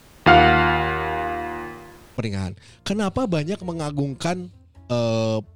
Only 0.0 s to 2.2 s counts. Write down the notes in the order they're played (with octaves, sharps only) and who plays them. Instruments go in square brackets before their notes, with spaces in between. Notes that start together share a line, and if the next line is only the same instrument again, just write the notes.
[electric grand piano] D#2 F4 F5 F#5 F6